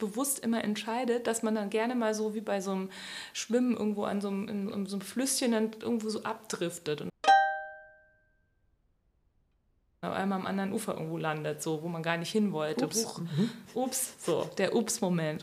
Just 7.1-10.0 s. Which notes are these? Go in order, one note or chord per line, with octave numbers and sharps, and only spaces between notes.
D#5 G5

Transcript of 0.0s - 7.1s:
bewusst immer entscheidet, dass man dann gerne mal so wie bei so einem Schwimmen irgendwo an so einem, in, in so einem Flüsschen dann irgendwo so abdriftet und